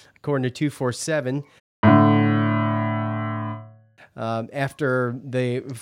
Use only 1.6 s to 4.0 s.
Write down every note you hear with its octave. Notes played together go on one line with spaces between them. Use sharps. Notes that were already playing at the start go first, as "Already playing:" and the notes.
A2 D3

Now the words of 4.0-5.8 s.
um, after the